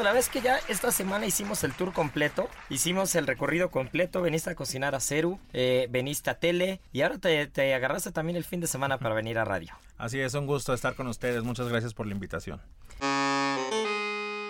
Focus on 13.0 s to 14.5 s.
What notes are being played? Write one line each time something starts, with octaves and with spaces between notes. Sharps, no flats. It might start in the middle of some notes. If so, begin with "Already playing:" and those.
Already playing: C#3
C3
A3
G#3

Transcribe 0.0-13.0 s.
La vez que ya esta semana hicimos el tour completo, hicimos el recorrido completo, veniste a cocinar a Ceru, eh, veniste a tele y ahora te, te agarraste también el fin de semana para venir a radio. Así es, un gusto estar con ustedes. Muchas gracias por la invitación.